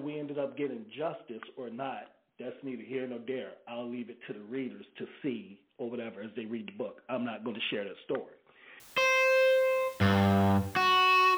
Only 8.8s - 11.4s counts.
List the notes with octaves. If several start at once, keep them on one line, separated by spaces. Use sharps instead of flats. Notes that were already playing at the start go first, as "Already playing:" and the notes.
C5
G2
F#4